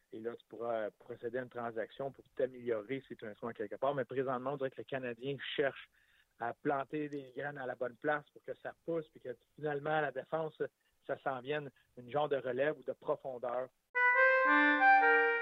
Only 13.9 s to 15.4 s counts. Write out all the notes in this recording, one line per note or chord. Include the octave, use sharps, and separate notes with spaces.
B4
C5
D4
G5
A#4